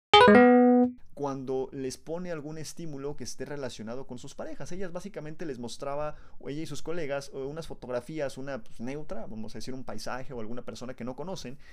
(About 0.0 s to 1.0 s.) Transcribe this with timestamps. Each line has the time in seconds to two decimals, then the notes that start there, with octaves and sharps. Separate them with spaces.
0.14 G#4
0.21 B4
0.28 G#3
0.35 B3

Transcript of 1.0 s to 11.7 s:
cuando les pone algún estímulo que esté relacionado con sus parejas. Ellas básicamente les mostraba, ella y sus colegas, unas fotografías, una pues, neutra, vamos a decir un paisaje o alguna persona que no conocen,